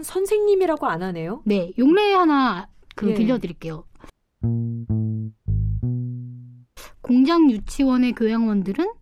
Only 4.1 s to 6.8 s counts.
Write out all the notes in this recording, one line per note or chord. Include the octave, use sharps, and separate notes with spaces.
A#2
A2
G#1
B2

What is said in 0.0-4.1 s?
선생님이라고 안 하네요. 네. 용례 하나 그 예. 들려드릴게요.